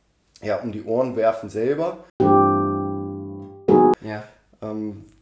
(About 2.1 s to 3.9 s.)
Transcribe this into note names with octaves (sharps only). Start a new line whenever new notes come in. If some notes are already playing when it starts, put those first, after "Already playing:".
G2 E3 A3 C4 F4 G4
D#3 F#3 B3 G#4